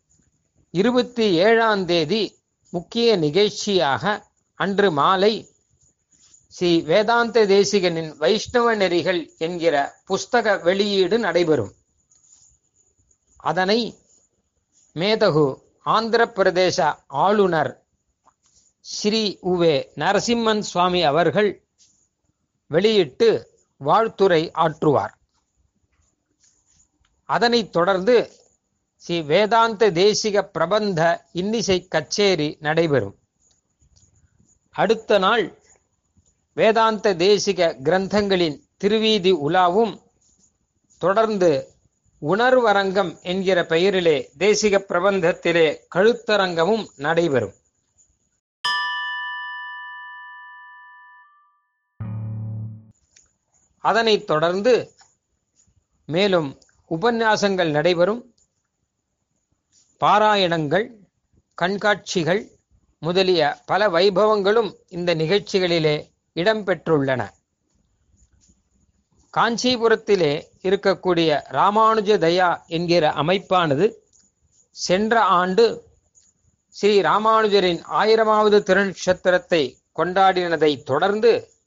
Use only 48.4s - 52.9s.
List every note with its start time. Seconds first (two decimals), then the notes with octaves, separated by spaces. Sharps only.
48.64 B5 D6 A6 F#7 G7
52.00 A2 F#3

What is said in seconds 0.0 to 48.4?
இருபத்தி ஏழாம் தேதி முக்கிய நிகழ்ச்சியாக அன்று மாலை ஸ்ரீ வேதாந்த தேசிகனின் வைஷ்ணவ நெறிகள் என்கிற புஸ்தக வெளியீடு நடைபெறும். அதனை மேதகு ஆந்திர பிரதேச ஆளுநர் ஸ்ரீ உவே நரசிம்மன் சுவாமி அவர்கள் வெளியிட்டு வாழ்த்துரை ஆற்றுவார். அதனைத் தொடர்ந்து ஸ்ரீ வேதாந்த தேசிக பிரபந்த இன்னிசை கச்சேரி நடைபெறும். அடுத்த நாள் வேதாந்த தேசிக கிரந்தங்களின் திருவீதி உலாவும் தொடர்ந்து உணர்வரங்கம் என்கிற பெயரிலே தேசிக பிரபந்தத்திலே கழுத்தரங்கமும் நடைபெறும்.